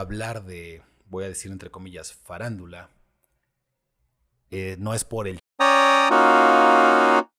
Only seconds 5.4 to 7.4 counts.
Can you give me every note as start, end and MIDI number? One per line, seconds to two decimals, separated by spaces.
5.60 6.08 61
5.60 6.08 73
5.60 6.08 74
5.60 6.08 79
5.60 6.08 82
5.60 6.08 87
6.11 7.19 58
6.11 7.19 61
6.11 7.19 63
6.11 7.19 65
6.11 7.19 66